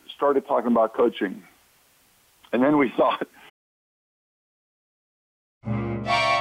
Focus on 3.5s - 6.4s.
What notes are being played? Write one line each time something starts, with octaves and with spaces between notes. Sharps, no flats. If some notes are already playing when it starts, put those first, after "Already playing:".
C#2 A#2
D5 E5 F5 G5 A#5 C#6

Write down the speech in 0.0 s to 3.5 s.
started talking about coaching. And then we thought,